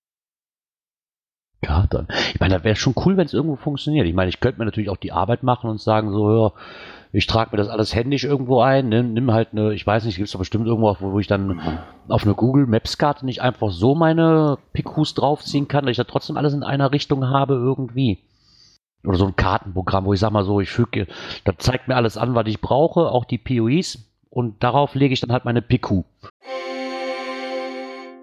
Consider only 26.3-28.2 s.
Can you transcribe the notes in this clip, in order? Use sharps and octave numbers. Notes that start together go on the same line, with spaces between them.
C4 F4 G4 C5 C#7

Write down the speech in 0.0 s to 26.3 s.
Karte. Ich meine, das wäre schon cool, wenn es irgendwo funktioniert. Ich meine, ich könnte mir natürlich auch die Arbeit machen und sagen, so, ja, ich trage mir das alles händisch irgendwo ein, nimm, nimm halt eine, ich weiß nicht, gibt es doch bestimmt irgendwo, wo ich dann auf eine Google Maps Karte nicht einfach so meine PQs draufziehen kann, dass ich da trotzdem alles in einer Richtung habe irgendwie. Oder so ein Kartenprogramm, wo ich sag mal so, ich füge, das zeigt mir alles an, was ich brauche, auch die POIs und darauf lege ich dann halt meine PQ.